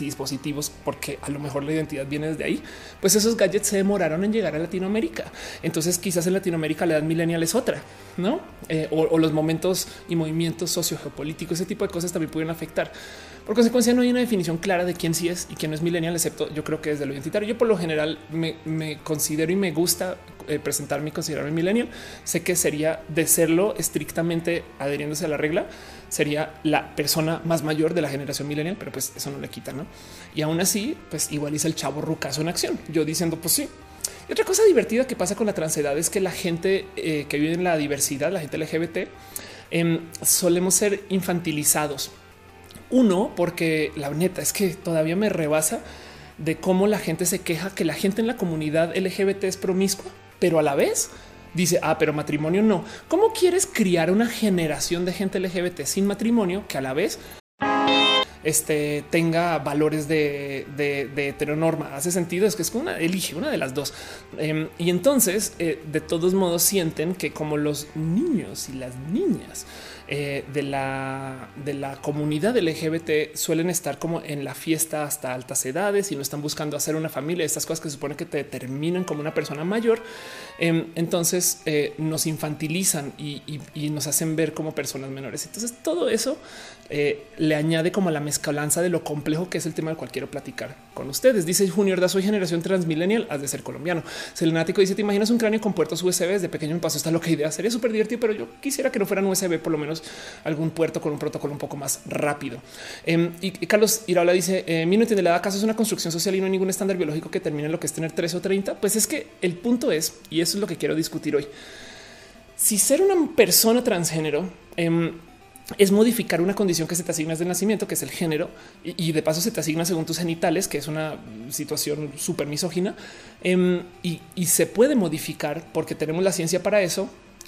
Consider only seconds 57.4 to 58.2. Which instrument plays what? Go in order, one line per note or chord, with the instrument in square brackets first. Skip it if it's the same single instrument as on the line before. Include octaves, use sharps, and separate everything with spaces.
[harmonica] G#3 C4 E4 [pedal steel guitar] C#4 G#4
[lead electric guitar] C5